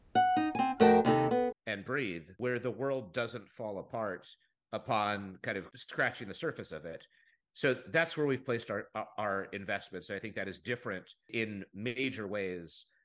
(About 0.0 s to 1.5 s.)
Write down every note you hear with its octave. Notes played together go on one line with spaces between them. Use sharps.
F#5
D#4
C4 G#5
F2 A3 F#4 A#4 G5 A5
D#2 C3 D#4 A4
B3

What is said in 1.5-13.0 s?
and breathe, where the world doesn't fall apart upon kind of scratching the surface of it. So that's where we've placed our our investments. I think that is different in major ways